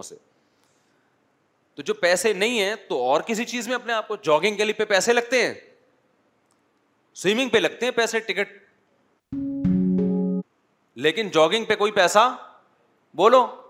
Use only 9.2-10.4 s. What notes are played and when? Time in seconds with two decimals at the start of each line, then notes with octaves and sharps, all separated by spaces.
9.33 C#4
9.65 F#3
9.98 G#4